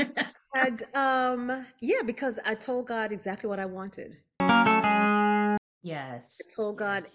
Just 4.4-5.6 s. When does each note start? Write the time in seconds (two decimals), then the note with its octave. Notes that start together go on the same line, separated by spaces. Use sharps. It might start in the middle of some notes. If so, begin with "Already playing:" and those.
Already playing: F#3 C#4
4.49 A#3 A#4
4.66 A3 A4
4.84 G#3 G#4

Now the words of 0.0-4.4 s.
and um, yeah, because I told God exactly what I wanted.